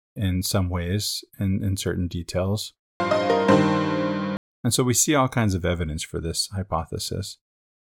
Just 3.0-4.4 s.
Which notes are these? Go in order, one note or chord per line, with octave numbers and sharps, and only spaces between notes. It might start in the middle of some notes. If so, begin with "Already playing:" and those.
Already playing: G2 F3 C5 F5
D#5
A#4
G2 D#3 C5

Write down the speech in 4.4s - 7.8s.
And so we see all kinds of evidence for this hypothesis.